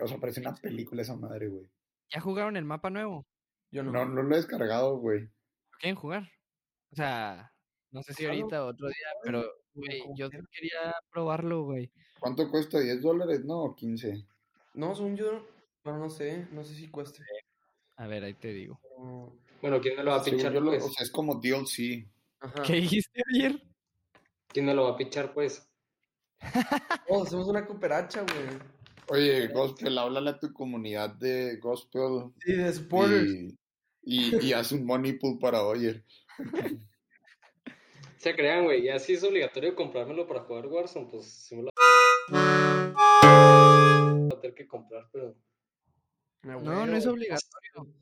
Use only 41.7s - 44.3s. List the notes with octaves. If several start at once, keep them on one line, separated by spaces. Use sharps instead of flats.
B4 D#6 F6
D3 F#3
G#4 G#5 D6
D3 C5 E5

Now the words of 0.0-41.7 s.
O sea, parece una película esa madre, güey. ¿Ya jugaron el mapa nuevo? Yo no. No, no lo he descargado, güey. ¿Lo quieren jugar? O sea, no sé si Claro. ahorita o otro día, pero, güey, yo quería probarlo, güey. ¿Cuánto cuesta? ¿10 dólares? No, ¿O 15. No, según yo, bueno, no sé, no sé si cueste. A ver, ahí te digo. Bueno, ¿quién me lo va a pichar, yo lo- pues? o sea, es como DLC. Ajá. ¿Qué dijiste ayer? ¿Quién me lo va a pichar, pues? Oh, hacemos una cooperacha, güey. Oye, Gospel, háblale a tu comunidad de Gospel Sí, de supporters. y, y, y haz un money pool para Oyer. Se crean, güey, ya si es obligatorio comprármelo para jugar Warzone, pues sí me lo